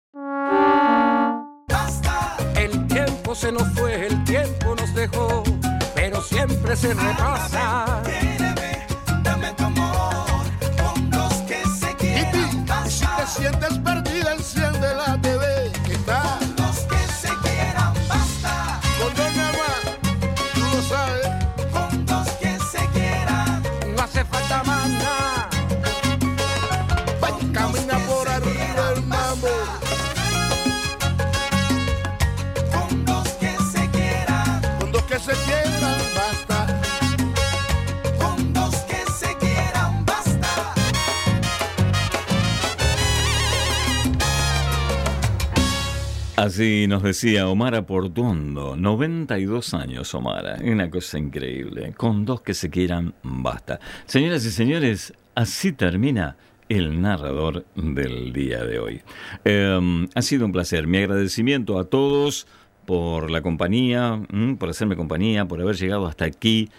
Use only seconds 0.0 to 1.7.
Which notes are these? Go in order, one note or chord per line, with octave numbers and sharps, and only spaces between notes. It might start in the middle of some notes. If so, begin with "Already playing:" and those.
C#4
D4 G4
A#3